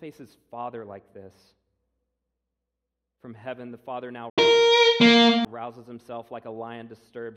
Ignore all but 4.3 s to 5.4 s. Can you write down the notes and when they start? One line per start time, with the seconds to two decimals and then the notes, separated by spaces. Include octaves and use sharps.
4.39 A#4
5.01 A#3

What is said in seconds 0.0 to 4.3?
face his father like this. From heaven, the father now